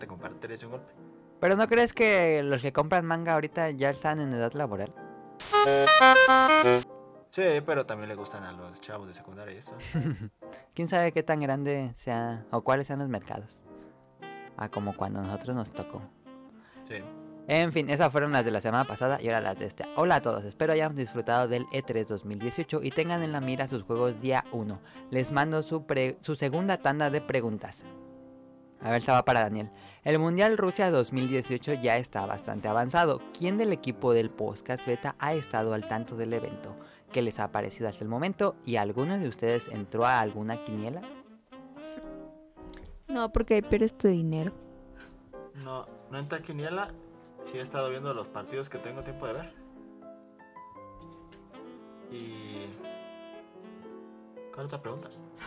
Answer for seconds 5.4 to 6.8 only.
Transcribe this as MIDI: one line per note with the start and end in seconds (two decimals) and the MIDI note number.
5.53 5.64 68
5.66 5.85 49
5.87 6.00 75
6.00 6.13 60
6.15 6.24 72
6.28 6.44 60
6.48 6.62 63
6.64 6.76 47